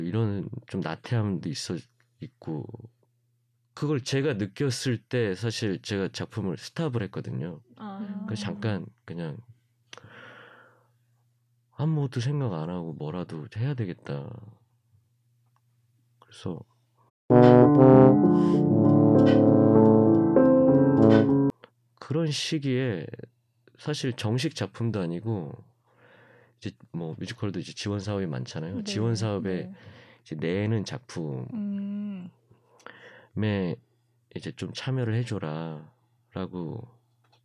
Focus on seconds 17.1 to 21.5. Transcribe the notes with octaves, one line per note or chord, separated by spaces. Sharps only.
B2 D3
D3
C3
G#3
F3
D3
A2
D3
C4
C#3
A3
E3
C4
C#3
A2 C#3
C#3